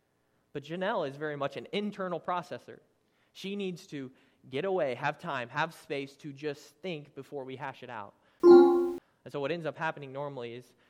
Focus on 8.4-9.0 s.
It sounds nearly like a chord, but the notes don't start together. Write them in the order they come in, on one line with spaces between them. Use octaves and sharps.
F4 C#4 C4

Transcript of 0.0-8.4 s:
But Janelle is very much an internal processor. She needs to get away, have time, have space to just think before we hash it out.